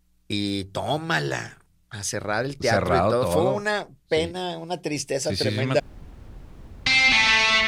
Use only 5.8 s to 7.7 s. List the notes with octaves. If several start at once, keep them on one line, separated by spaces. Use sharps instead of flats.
C4
A3
A3